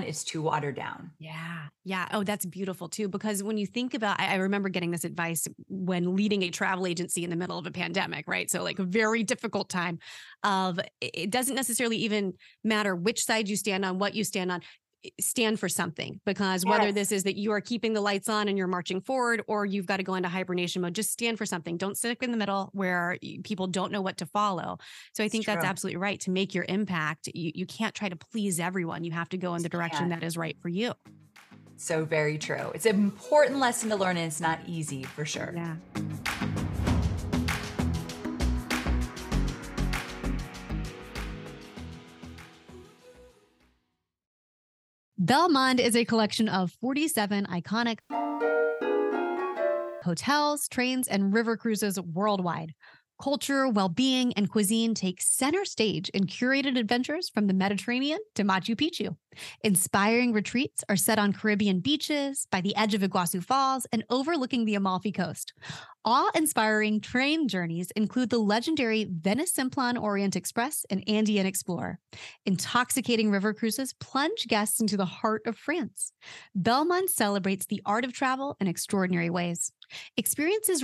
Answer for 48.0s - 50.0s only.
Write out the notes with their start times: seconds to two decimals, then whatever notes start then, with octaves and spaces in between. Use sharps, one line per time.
48.10 D4 E5 F5 A#5
48.40 A#4 D#5 F#5 G5
48.81 D4 F4 G#4 B4
49.11 D#4 F4 C#5 G#5
49.37 F#4 G#5
49.55 F4 C5 D5 E5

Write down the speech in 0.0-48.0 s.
it's too watered down. Yeah. Yeah. Oh, that's beautiful too. Because when you think about, I, I remember getting this advice when leading a travel agency in the middle of a pandemic, right? So, like a very difficult time of it doesn't necessarily even matter which side you stand on, what you stand on stand for something because yes. whether this is that you are keeping the lights on and you're marching forward or you've got to go into hibernation mode just stand for something. Don't stick in the middle where people don't know what to follow. So i think that's absolutely right to make your impact. You, you can't try to please everyone. You have to go in the direction that is right for you. So very true. It's an important lesson to learn and it's not easy for sure. Yeah Belmond is a collection of 47 iconic